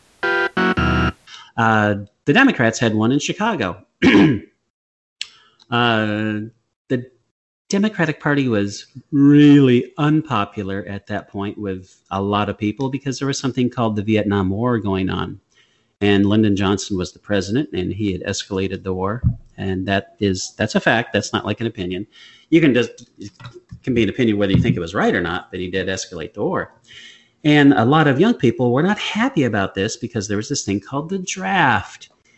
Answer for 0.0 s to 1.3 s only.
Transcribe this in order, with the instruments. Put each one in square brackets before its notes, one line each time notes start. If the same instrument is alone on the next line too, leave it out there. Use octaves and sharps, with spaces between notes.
[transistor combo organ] F4 G4 B4
F#3 A#3 C#4 E4 F#4
D#2 B2 F#3 E4 F6